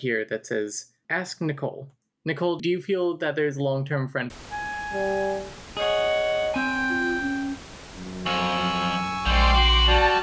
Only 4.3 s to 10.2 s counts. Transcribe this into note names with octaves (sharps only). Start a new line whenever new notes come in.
G#5
G3
G#4 C#5 D#5 F#5
C4 G5 G#5
F4
C#4
F#2
F2 G#5 C#6 E6
A#1 G#2 G3 G5 C6 D6
F#4
G3 F#4 D5 A5